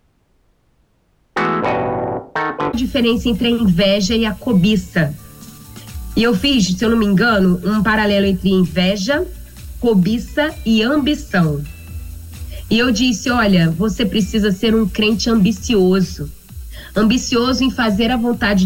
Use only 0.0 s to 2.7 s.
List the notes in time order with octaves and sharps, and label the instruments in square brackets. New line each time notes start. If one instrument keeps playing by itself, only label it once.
[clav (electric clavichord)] E3 G#3 A3 B3 F#4
A1 G2 B2 F#4 D#5
D#3 D#4 A4 F#5
G1 D3 B4